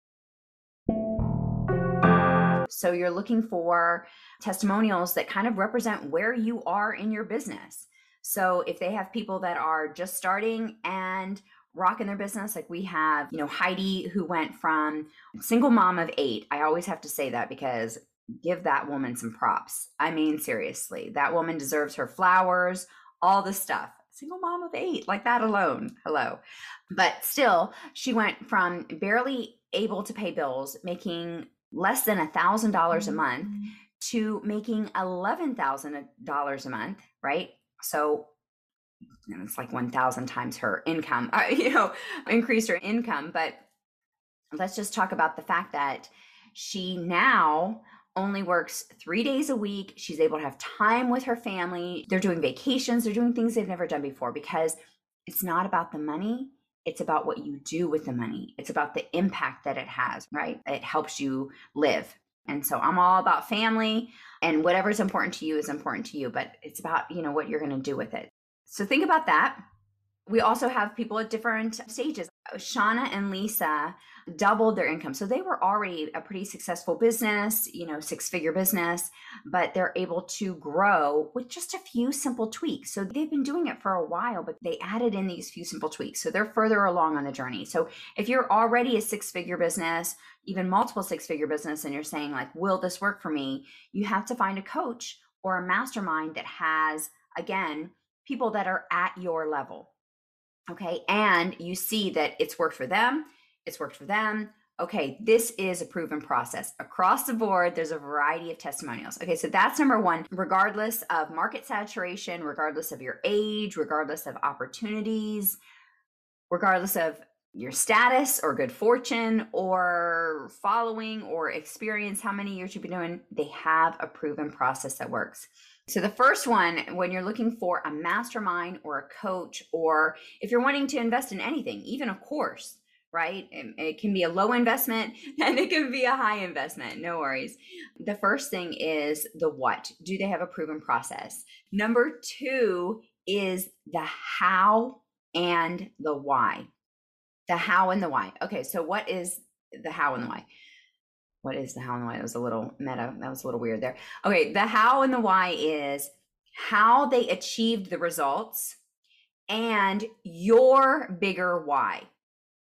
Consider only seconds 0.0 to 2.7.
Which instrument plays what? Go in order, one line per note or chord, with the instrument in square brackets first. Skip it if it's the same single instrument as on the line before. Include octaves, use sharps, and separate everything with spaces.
[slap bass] A3
D#1
[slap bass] C3 F3 [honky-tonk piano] F#4
[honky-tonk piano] F2 A3 D6